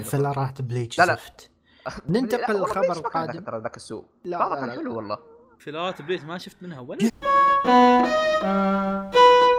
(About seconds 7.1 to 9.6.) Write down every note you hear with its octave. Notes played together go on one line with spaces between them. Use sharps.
C#5
B3
D#5
G3
B4